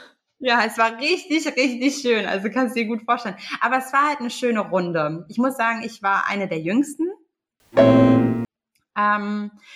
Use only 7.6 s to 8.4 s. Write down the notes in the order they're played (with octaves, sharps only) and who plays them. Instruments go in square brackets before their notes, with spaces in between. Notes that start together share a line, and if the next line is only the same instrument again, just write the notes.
[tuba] A1 [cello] A#2 [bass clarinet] C4 [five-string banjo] C#5 E5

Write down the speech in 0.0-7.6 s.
Ja, es war richtig, richtig schön. Also kannst du dir gut vorstellen. Aber es war halt eine schöne Runde. Ich muss sagen, ich war eine der jüngsten.